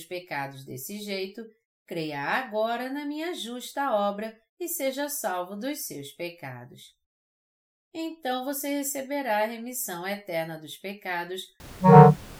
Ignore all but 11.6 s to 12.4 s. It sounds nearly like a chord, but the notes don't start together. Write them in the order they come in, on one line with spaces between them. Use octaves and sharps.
F#3 D#3 D3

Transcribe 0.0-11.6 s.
pecados desse jeito, creia agora na minha justa obra e seja salvo dos seus pecados. Então você receberá a remissão eterna dos pecados